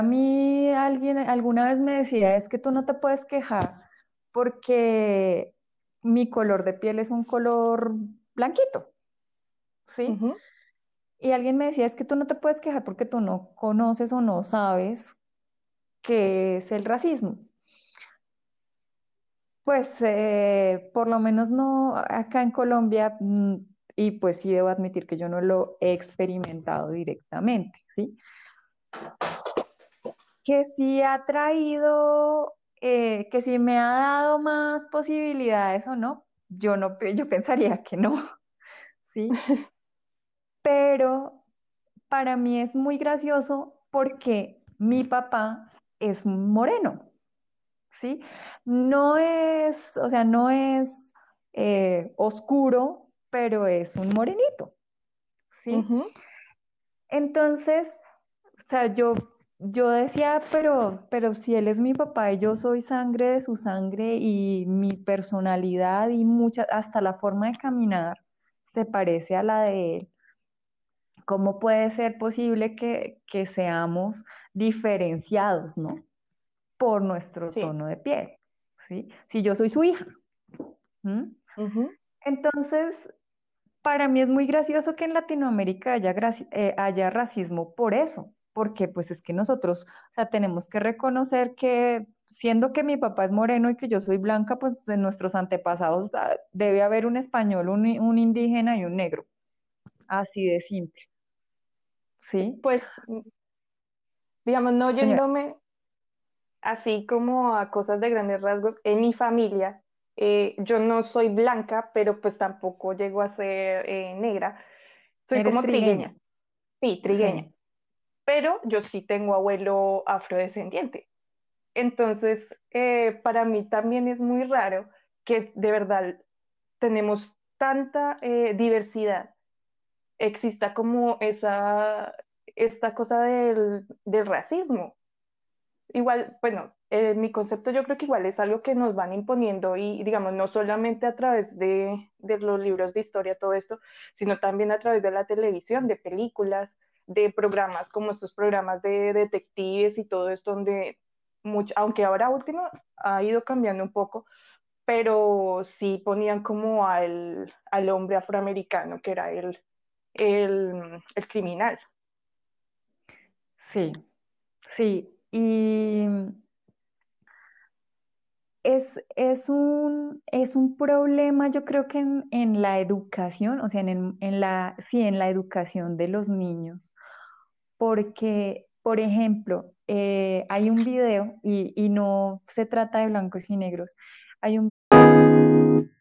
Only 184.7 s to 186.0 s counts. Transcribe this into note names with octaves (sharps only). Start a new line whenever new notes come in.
D#3 B3 C#4 D#4 F4 G#4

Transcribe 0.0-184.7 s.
a mí alguien alguna vez me decía, es que tú no te puedes quejar porque mi color de piel es un color blanquito, ¿sí? Y alguien me decía, es que tú no te puedes quejar porque tú no conoces o no sabes qué es el racismo. Pues eh, por lo menos no acá en Colombia, mm, y pues sí debo admitir que yo no lo he experimentado directamente, ¿sí? Que sí ha traído, eh, que sí me ha dado más posibilidades o no, yo no, yo pensaría que no, ¿sí? Pero para mí es muy gracioso porque mi papá es moreno, ¿sí? No es, o sea, no es eh, oscuro, pero es un morenito, ¿sí? Entonces, o sea, yo, yo decía, pero, pero si él es mi papá y yo soy sangre de su sangre y mi personalidad y mucha, hasta la forma de caminar se parece a la de él, ¿cómo puede ser posible que, seamos diferenciados, ¿no? Por nuestro tono de piel, ¿sí? Si yo soy su hija. Entonces, para mí es muy gracioso que en Latinoamérica haya, eh, haya racismo por eso, porque pues es que nosotros, o sea, tenemos que reconocer que siendo que mi papá es moreno y que yo soy blanca, pues de nuestros antepasados ah, debe haber un español, un, un indígena y un negro. Así de simple. ¿Sí? Pues, digamos, no Señora. yéndome así como a cosas de grandes rasgos, en mi familia, eh, yo no soy blanca, pero pues tampoco llego a ser eh, negra. Soy como trigueña. trigueña, sí, trigueña, Sí, pero yo sí tengo abuelo afrodescendiente. Entonces, eh, para mí también es muy raro que de verdad tenemos tanta eh, diversidad, exista como esa, esta cosa del, del racismo. Igual, bueno, eh, mi concepto yo creo que igual es algo que nos van imponiendo y digamos, no solamente a través de, de los libros de historia, todo esto, sino también a través de la televisión, de películas, de programas como estos programas de detectives y todo esto, donde mucho, aunque ahora último ha ido cambiando un poco, pero sí ponían como al, al hombre afroamericano, que era el, el, el criminal. sí, sí. Y es, es un, es un problema, yo creo que en, en la educación, o sea, en, en la, sí, en la educación de los niños, porque, por ejemplo, eh, hay un video, y, y no se trata de blancos y negros, hay un